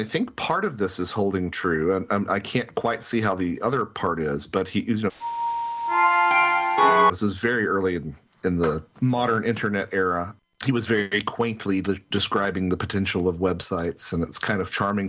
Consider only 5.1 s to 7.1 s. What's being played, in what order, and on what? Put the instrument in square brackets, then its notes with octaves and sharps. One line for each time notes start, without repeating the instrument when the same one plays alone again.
[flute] A#5
[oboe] F4 [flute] A5
[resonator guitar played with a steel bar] G5 [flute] A5
[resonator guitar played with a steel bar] F#2 G#4 [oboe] B4 [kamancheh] C#6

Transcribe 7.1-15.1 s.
this is very early in in the modern internet era he was very quaintly de- describing the potential of websites, and it's kind of charming